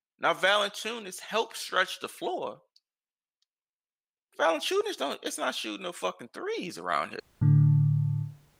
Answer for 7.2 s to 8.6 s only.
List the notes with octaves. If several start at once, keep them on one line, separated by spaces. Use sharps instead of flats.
A2 D3